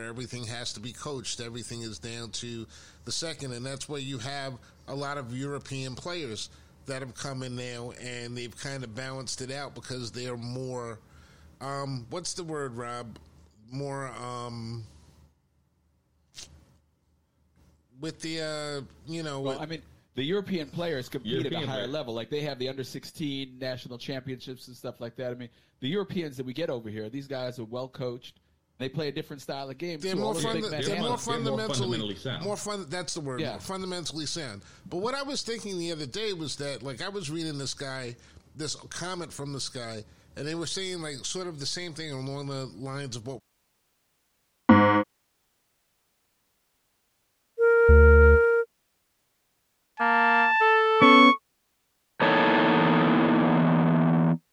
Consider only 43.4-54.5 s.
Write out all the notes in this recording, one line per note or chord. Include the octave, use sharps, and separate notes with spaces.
G#2
A#4
D2
A#3 A5
A4
B3 C#4 C#6
E2 E3 A#3 D#4 A4 C#5